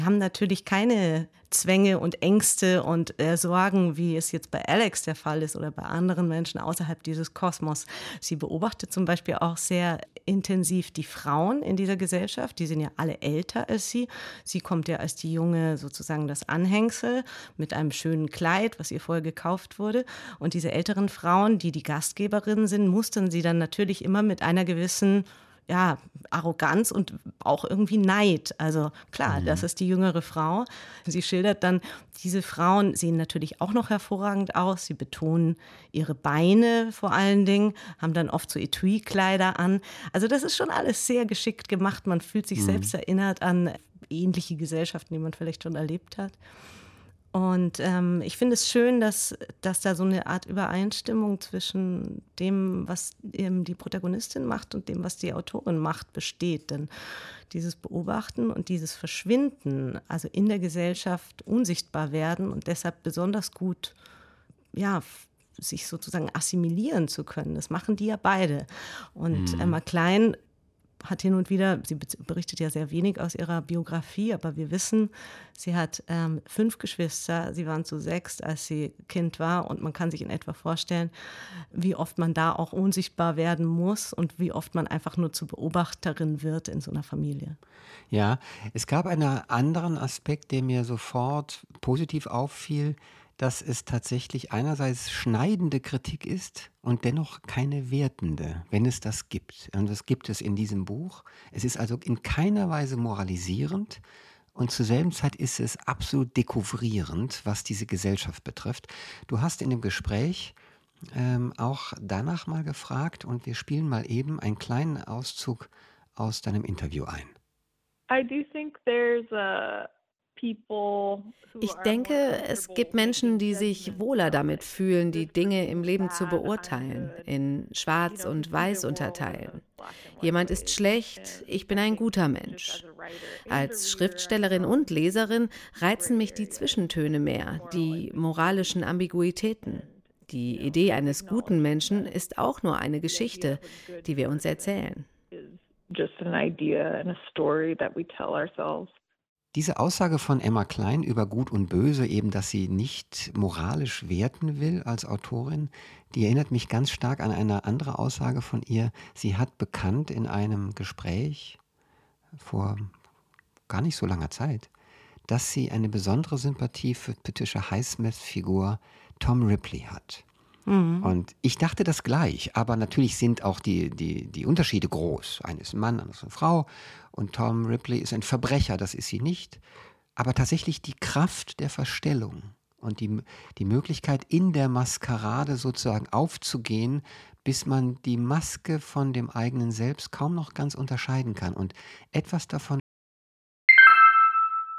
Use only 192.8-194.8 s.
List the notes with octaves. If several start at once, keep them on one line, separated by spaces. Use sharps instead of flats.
C7
G6
E6